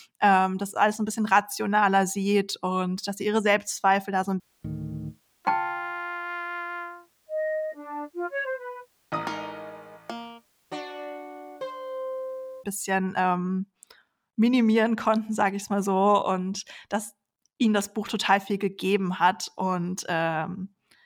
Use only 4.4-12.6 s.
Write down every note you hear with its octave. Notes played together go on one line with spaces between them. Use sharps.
D2 A2 D#3
F4 G5 A5
D#5
D4
F4
C#5
C5
B4
A1 A#5 D#6
G#3 D#4 A#4
A#3
D4 F#4
C5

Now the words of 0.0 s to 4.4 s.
ähm, das alles ein bisschen rationaler sieht und dass sie ihre Selbstzweifel da so ein